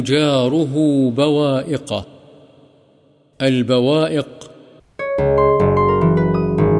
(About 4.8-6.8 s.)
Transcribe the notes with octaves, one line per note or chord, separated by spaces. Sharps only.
C#5
C#2
C6
F#1
C6
A#4
E3
B4
D#6
G#1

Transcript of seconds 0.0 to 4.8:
جاره بوائقه. البوائق،